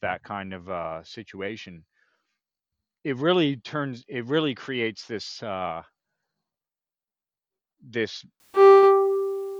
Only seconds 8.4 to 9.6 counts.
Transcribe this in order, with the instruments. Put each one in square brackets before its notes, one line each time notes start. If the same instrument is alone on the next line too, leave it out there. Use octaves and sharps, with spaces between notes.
[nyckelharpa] G4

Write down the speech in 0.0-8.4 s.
that kind of uh, situation it really turns it really creates this uh, this